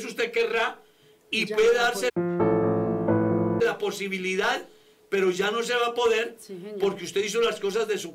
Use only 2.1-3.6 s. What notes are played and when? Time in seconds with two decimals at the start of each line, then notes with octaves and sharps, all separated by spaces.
2.16 F3
2.39 A1 A4
2.62 A1
2.86 A1
3.08 A2 B4
3.31 F3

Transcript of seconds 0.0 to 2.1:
usted querrá y puede darse